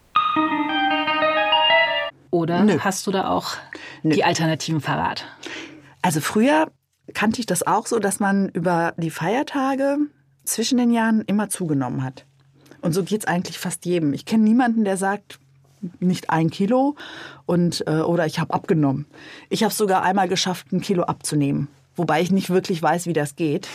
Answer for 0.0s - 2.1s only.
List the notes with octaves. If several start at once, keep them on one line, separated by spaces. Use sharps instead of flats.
D#6
D#4
D4
G5
D#4
D#4
D#5
G#5
A#5
E5
D5